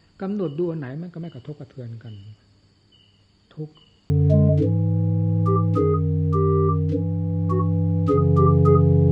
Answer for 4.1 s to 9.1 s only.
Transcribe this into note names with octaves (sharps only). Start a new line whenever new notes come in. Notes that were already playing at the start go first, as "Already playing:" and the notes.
Already playing: F#2 D3
G#3
G#2 E3
G4
F#2 D#3 G#4
G4
G2 E3
F#4
F#2 C#3 E3 G#4
G4
G#4